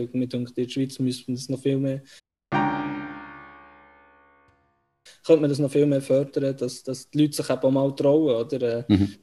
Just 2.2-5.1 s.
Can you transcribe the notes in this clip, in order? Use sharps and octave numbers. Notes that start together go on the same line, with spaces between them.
C#2 D3 G5 A#5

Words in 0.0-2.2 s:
Und mit in der Schweiz müsste das noch viel mehr,